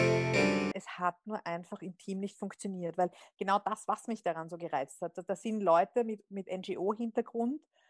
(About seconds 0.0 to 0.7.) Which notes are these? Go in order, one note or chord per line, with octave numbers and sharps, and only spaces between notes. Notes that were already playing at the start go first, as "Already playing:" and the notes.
Already playing: F2 C3 F3 A3 C4 A4
F#2 D3 G3 C4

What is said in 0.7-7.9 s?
Es hat nur einfach im Team nicht funktioniert, weil genau das, was mich daran so gereizt hat, da sind Leute mit, mit NGO-Hintergrund,